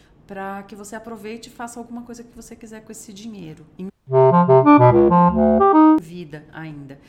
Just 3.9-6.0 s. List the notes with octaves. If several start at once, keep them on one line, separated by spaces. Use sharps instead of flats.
C3
F3
C3
D4
B2
C#2
F3
D2
G4
D#4